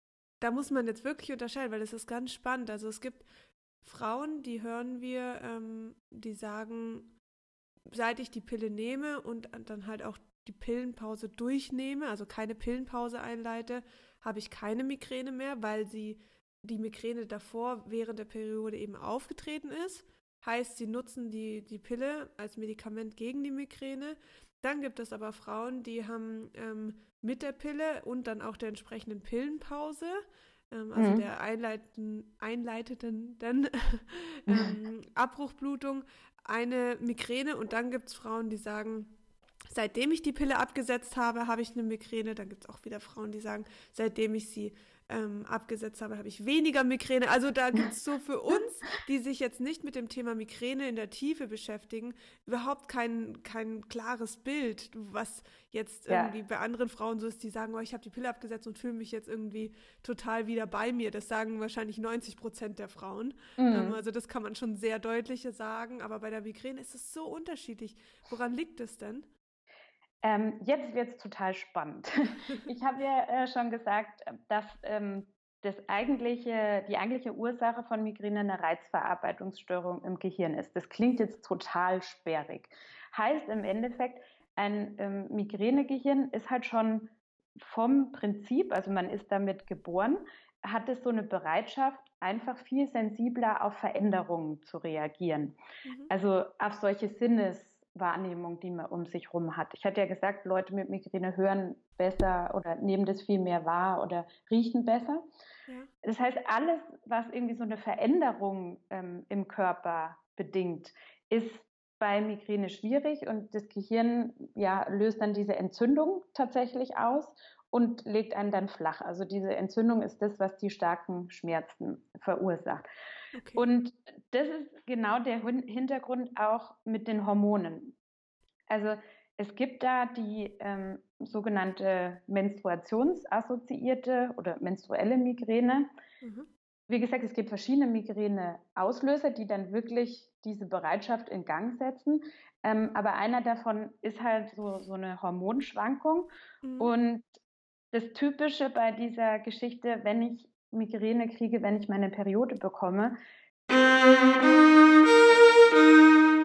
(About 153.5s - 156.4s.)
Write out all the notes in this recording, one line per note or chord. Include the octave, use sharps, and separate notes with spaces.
C4
D#4
A#4
D#4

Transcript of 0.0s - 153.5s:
da muss man jetzt wirklich unterscheiden, weil das ist ganz spannend. Also es gibt Frauen, die hören wir, ähm, die sagen, seit ich die Pille nehme und dann halt auch die Pillenpause durchnehme, also keine Pillenpause einleite, habe ich keine Migräne mehr, weil sie die Migräne davor während der Periode eben aufgetreten ist. Heißt, sie nutzen die, die Pille als Medikament gegen die Migräne. Dann gibt es aber Frauen, die haben ähm, mit der Pille und dann auch der entsprechenden Pillenpause ähm, also mhm. der einleitenden, einleiteten dann, ähm, Abbruchblutung, eine Migräne und dann gibt es Frauen, die sagen, seitdem ich die Pille abgesetzt habe, habe ich eine Migräne. Dann gibt es auch wieder Frauen, die sagen, seitdem ich sie ähm, abgesetzt habe, habe ich weniger Migräne. Also da gibt es so für uns, die sich jetzt nicht mit dem Thema Migräne in der Tiefe beschäftigen, überhaupt kein, kein klares Bild, was jetzt ja. irgendwie bei anderen Frauen so ist, die sagen, oh, ich habe die Pille abgesetzt und fühle mich jetzt irgendwie total wieder bei mir. Das sagen wahrscheinlich 90 Prozent der Frauen. Mhm. Ähm, also das kann man schon sehr deutlich sagen, aber bei der Migräne ist es so unterschiedlich. Woran liegt es denn? Ähm, jetzt wird es total spannend. Ich habe ja äh, schon gesagt, dass ähm, das eigentliche, die eigentliche Ursache von Migräne eine Reizverarbeitungsstörung im Gehirn ist. Das klingt jetzt total sperrig. Heißt im Endeffekt, ein ähm, Migränegehirn ist halt schon vom Prinzip, also man ist damit geboren, hat es so eine Bereitschaft, einfach viel sensibler auf Veränderungen zu reagieren. Mhm. Also auf solche Sinnes Wahrnehmung, die man um sich herum hat. Ich hatte ja gesagt, Leute mit Migräne hören besser oder nehmen das viel mehr wahr oder riechen besser. Ja. Das heißt, alles, was irgendwie so eine Veränderung ähm, im Körper bedingt, ist bei Migräne schwierig und das Gehirn ja, löst dann diese Entzündung tatsächlich aus und legt einen dann flach. Also diese Entzündung ist das, was die starken Schmerzen verursacht. Okay. Und das ist genau der Hintergrund auch mit den Hormonen. Also es gibt da die ähm, sogenannte menstruationsassoziierte oder menstruelle Migräne. Mhm. Wie gesagt, es gibt verschiedene Migräne-Auslöser, die dann wirklich diese Bereitschaft in Gang setzen. Ähm, aber einer davon ist halt so, so eine Hormonschwankung. Mhm. Und das Typische bei dieser Geschichte, wenn ich Migräne kriege, wenn ich meine Periode bekomme,